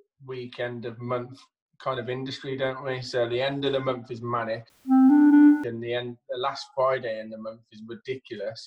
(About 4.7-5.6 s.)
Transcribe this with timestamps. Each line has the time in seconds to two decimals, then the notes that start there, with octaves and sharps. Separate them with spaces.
4.88 C4
5.10 D4
5.32 D4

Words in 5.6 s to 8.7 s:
and the end, the last Friday in the month is ridiculous.